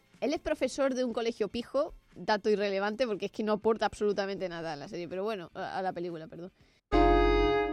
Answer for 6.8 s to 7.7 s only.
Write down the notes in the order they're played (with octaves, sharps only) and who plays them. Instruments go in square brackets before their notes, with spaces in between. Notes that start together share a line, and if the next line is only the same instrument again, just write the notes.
[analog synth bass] F#1 [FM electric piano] D4 F4 [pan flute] D#4 [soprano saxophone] G#4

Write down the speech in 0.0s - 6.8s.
Él es profesor de un colegio pijo, dato irrelevante porque es que no aporta absolutamente nada a la serie, pero bueno, a la película, perdón.